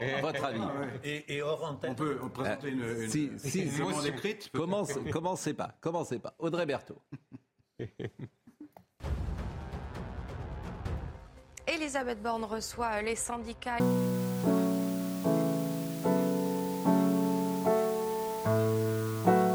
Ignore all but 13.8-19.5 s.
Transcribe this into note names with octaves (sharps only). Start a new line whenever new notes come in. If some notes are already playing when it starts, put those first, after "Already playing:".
Already playing: B2 F#3 B3
F#3 A3 C#4
C#3 E3 A3
C#3 F#3 B3 A4 E5
C#3 F#3 A3 C#4 A4
A3 F#4 A4 E5
A2 A3 E4
F#3 A3 F#4 B4 E5